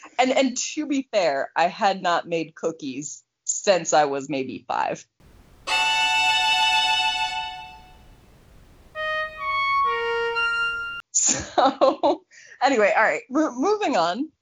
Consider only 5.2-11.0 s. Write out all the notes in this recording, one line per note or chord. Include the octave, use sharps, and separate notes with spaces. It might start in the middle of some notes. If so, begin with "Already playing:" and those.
F#5 A5
D#5
C#6
A#4
F6